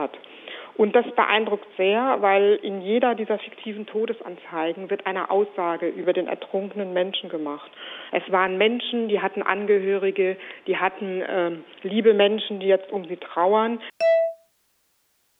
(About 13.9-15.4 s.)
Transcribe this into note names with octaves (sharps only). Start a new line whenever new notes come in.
E5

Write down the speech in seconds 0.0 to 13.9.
hat. Und das beeindruckt sehr, weil in jeder dieser fiktiven Todesanzeigen wird eine Aussage über den ertrunkenen Menschen gemacht. Es waren Menschen, die hatten Angehörige, die hatten äh, liebe Menschen, die jetzt um sie trauern.